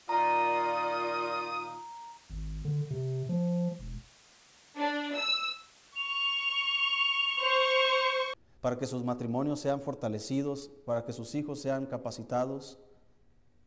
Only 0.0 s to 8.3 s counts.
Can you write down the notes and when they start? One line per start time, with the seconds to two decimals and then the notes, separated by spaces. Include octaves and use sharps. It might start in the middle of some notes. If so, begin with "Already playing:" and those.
0.09 A#2 D#3 F4 D5 A#5 D#6
2.30 G#1
2.65 D3
2.90 C3
3.29 F3
3.79 E1
4.77 D4
5.15 E6
5.96 C#6 F7
7.37 C5 C#6